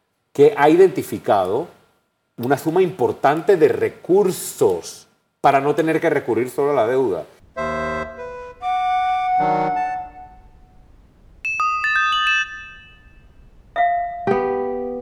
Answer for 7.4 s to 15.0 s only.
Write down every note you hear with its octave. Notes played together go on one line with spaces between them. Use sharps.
D#2 C5 E5
B4
F#5 D6
D#3 F#3 D4
A5
E7
D#6
A6
G6
F#7
E7
E5 F5
B3 G4 A5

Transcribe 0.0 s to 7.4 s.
que ha identificado una suma importante de recursos para no tener que recurrir solo a la deuda.